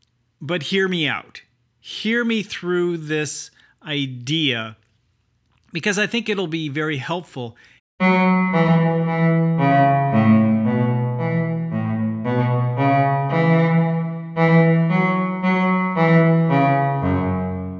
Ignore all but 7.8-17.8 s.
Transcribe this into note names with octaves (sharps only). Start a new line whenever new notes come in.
F#3
E3
E3
C#3
A2
B2
E3
A2
B2
C#3
E3
E3
F#3
F#3
E3
C#3
F#2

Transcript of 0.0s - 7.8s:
But hear me out. Hear me through this idea because I think it'll be very helpful